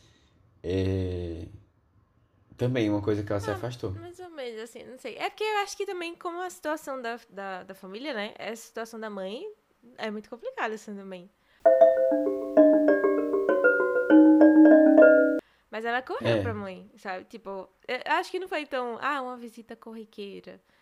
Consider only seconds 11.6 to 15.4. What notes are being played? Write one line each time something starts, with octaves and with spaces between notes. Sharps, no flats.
C5 E5
C5 E5
C5
D4
G4
G4
D4 D#5
D4
G4 D5
G4
A#4
G4
F#4 C#5
B4
F#4
B4
D#4 C#5
D#4
D#4 D5
D#4
D5
C#4 D#5
C#4
D#5
B4 D5
B4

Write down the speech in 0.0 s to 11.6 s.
É... Também uma coisa que ela se afastou. Mais ou menos, assim, não sei. É porque eu acho que também, como a situação da, da, da família, né? A situação da mãe é muito complicada, assim, também.